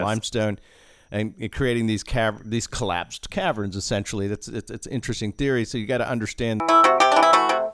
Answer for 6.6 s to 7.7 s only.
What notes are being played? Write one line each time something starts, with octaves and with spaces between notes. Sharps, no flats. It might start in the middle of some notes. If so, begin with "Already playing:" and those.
Already playing: E3
A3 E4
C3 F#4
C3 G4
E3 D4
E4
A3 F#4
C3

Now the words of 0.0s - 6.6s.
limestone. And creating these cav- these collapsed caverns, essentially. That's it's, it's interesting theory. So you got to understand